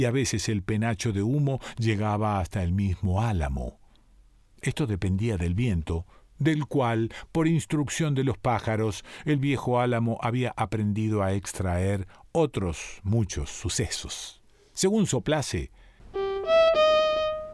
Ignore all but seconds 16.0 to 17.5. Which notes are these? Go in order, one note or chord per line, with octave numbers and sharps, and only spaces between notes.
G4
E5
D#5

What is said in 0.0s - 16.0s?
a veces el penacho de humo llegaba hasta el mismo álamo. Esto dependía del viento, del cual, por instrucción de los pájaros, el viejo álamo había aprendido a extraer otros muchos sucesos. Según soplase,